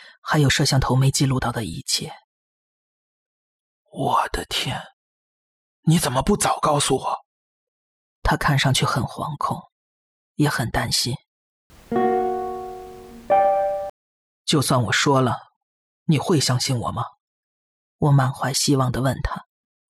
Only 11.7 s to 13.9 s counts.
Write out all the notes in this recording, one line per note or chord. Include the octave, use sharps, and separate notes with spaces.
A#3 F#4
D5 G5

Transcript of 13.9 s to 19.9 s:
就算我说了，你会相信我吗？我满怀希望的问他，